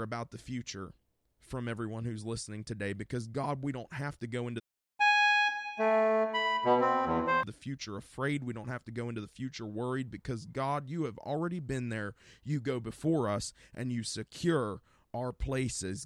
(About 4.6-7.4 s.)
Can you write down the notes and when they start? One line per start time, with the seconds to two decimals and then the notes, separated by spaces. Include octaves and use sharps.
5.00 G#5
5.79 A3
6.34 B5
6.65 B2
6.81 C4
7.06 E2
7.27 C5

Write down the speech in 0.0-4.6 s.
about the future from everyone who's listening today because God, we don't have to go into